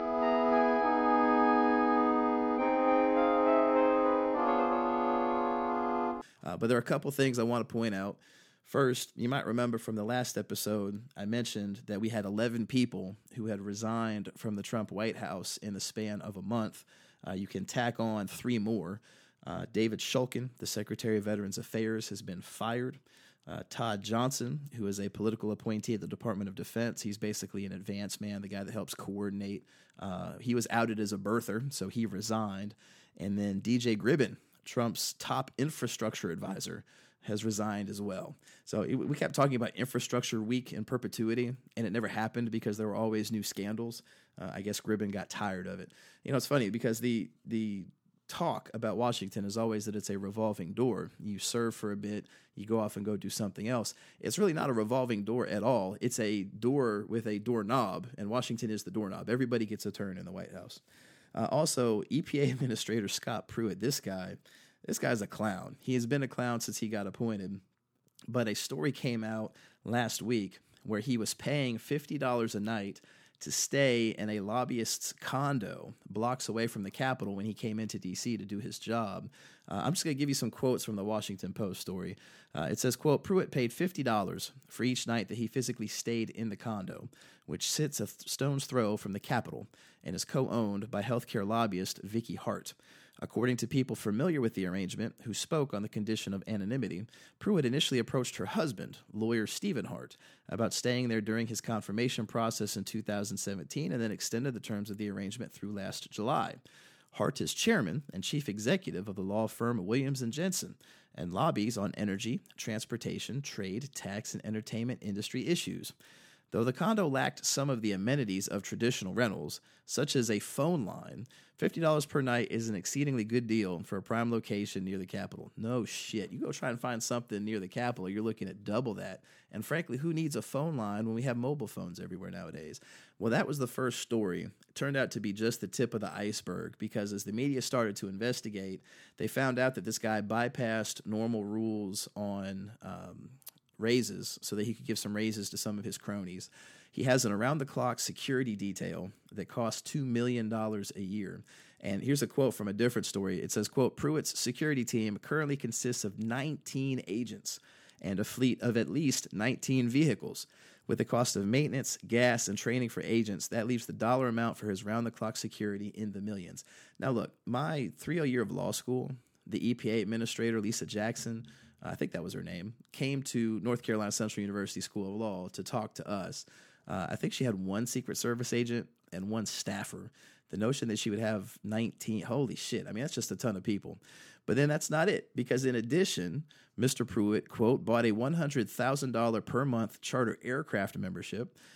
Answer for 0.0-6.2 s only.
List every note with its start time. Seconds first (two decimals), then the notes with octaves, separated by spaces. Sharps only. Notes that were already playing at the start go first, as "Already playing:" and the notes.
Already playing: B3 E4 G#4
0.22 A#5
0.51 G#5
0.80 B3 D#4 G#4
2.58 C4 D#4 G#4 G5
2.87 G5
3.16 F5
3.46 E5
3.75 C5
4.04 B4
4.33 B3 D4 F4 G#4 D5
4.47 C#5
4.58 C5
4.70 C#5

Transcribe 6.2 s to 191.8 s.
Uh, but there are a couple things I want to point out. First, you might remember from the last episode, I mentioned that we had 11 people who had resigned from the Trump White House in the span of a month. Uh, you can tack on three more. Uh, David Shulkin, the Secretary of Veterans Affairs, has been fired. Uh, Todd Johnson, who is a political appointee at the Department of Defense, he's basically an advance man, the guy that helps coordinate. Uh, he was outed as a birther, so he resigned. And then DJ Gribbin, Trump's top infrastructure advisor, has resigned as well. So it, we kept talking about infrastructure week in perpetuity, and it never happened because there were always new scandals. Uh, I guess Gribbin got tired of it. You know, it's funny because the the talk about Washington is always that it's a revolving door. You serve for a bit, you go off and go do something else. It's really not a revolving door at all. It's a door with a doorknob, and Washington is the doorknob. Everybody gets a turn in the White House. Uh, also, EPA Administrator Scott Pruitt, this guy, this guy's a clown. He has been a clown since he got appointed. But a story came out last week where he was paying $50 a night to stay in a lobbyist's condo blocks away from the Capitol when he came into D.C. to do his job. Uh, I'm just going to give you some quotes from the Washington Post story. Uh, it says, quote, Pruitt paid $50 for each night that he physically stayed in the condo, which sits a stone's throw from the Capitol and is co-owned by healthcare lobbyist Vicky Hart. According to people familiar with the arrangement who spoke on the condition of anonymity, Pruitt initially approached her husband, lawyer Stephen Hart, about staying there during his confirmation process in 2017 and then extended the terms of the arrangement through last July. Hart is chairman and chief executive of the law firm Williams and Jensen and lobbies on energy, transportation, trade, tax, and entertainment industry issues. Though the condo lacked some of the amenities of traditional rentals, such as a phone line, $50 per night is an exceedingly good deal for a prime location near the Capitol. No shit. You go try and find something near the Capitol, you're looking at double that. And frankly, who needs a phone line when we have mobile phones everywhere nowadays? Well, that was the first story. It turned out to be just the tip of the iceberg because as the media started to investigate, they found out that this guy bypassed normal rules on um, raises so that he could give some raises to some of his cronies. He has an around the clock security detail that costs $2 million a year. And here's a quote from a different story. It says, quote, Pruitt's security team currently consists of 19 agents and a fleet of at least 19 vehicles. With the cost of maintenance, gas, and training for agents, that leaves the dollar amount for his round the clock security in the millions. Now, look, my three year of law school, the EPA administrator, Lisa Jackson, I think that was her name, came to North Carolina Central University School of Law to talk to us. Uh, I think she had one Secret Service agent and one staffer. The notion that she would have 19, holy shit. I mean, that's just a ton of people. But then that's not it, because in addition, Mr. Pruitt, quote, bought a $100,000 per month charter aircraft membership,